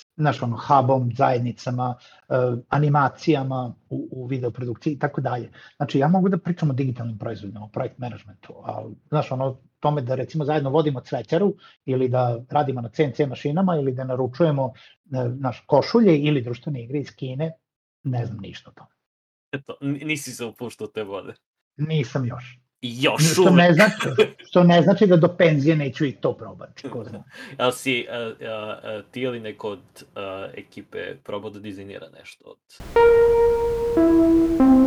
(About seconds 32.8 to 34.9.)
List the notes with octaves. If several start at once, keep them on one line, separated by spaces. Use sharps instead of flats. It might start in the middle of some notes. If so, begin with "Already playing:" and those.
A#4
E4
C4